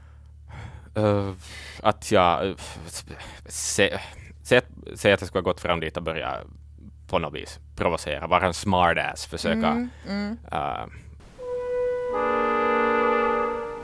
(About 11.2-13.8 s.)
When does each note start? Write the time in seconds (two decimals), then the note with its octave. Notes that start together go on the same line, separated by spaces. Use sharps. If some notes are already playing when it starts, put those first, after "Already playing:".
11.40 B4
12.13 A#3 D4 G#4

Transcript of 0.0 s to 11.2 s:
eh, att jag... Uh, Säg se, se att jag skulle ha gått fram dit och börjat på något vis provocera, vara en smartass, försöka Mm, mm, äh,